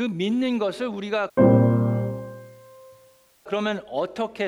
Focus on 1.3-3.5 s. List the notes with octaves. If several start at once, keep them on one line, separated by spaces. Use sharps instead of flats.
C2 A#2 G3 C4 C5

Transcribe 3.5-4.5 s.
그러면 어떻게